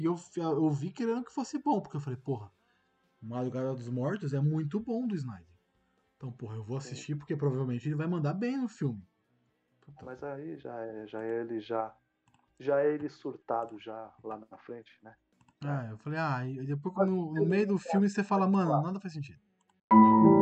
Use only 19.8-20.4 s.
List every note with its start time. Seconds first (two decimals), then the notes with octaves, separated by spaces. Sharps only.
19.91 A2 B5
20.11 A#5
20.21 E3 G3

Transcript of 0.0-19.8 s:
Eu, eu vi querendo que fosse bom, porque eu falei, porra, Madrugada dos Mortos é muito bom do Snyder. Então, porra, eu vou assistir porque provavelmente ele vai mandar bem no filme. Puta, Mas aí já é, já é ele já. Já é ele surtado já lá na frente, né? Ah, eu falei, ah, e depois no, no meio do filme você fala, mano, nada faz sentido.